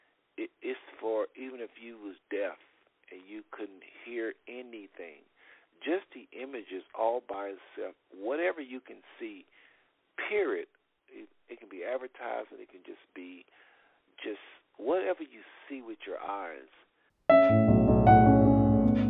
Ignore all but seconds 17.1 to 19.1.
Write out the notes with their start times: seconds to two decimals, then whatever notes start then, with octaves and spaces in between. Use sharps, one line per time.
17.30 C#4 E5
17.49 A2
17.68 B1
17.87 B1
18.06 A2 F#5
18.26 C#4
18.45 C#4
18.64 A2
18.83 B3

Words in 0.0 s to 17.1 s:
It, it's for even if you was deaf and you couldn't hear anything, just the images all by itself, whatever you can see, period. It, it can be advertised and it can just be just whatever you see with your eyes